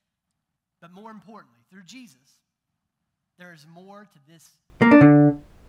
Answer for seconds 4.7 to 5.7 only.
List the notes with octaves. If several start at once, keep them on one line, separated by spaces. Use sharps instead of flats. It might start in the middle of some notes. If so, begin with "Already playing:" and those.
A#3
D4
D3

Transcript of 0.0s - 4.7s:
But more importantly, through Jesus, there is more to this